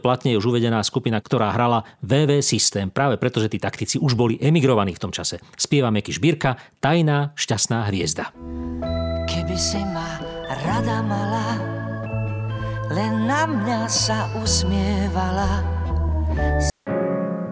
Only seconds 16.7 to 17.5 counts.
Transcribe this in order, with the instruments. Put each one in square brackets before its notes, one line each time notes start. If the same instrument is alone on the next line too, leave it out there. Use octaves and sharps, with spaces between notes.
[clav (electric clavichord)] C#3 F3 F#3 G#3 C#4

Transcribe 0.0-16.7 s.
platne je už uvedená skupina, ktorá hrala VV Systém, práve preto, že tí taktici už boli emigrovaní v tom čase. Spieva Meky Tajná šťastná hviezda. Keby si ma rada mala, len na mňa sa usmievala. S